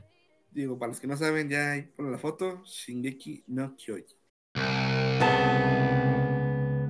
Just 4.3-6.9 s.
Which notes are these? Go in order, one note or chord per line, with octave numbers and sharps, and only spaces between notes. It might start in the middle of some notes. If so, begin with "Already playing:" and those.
C2
C#2 B3 A5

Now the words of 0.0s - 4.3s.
Digo, para los que no saben, ya ahí ponen la foto. Shingeki no Kyojin.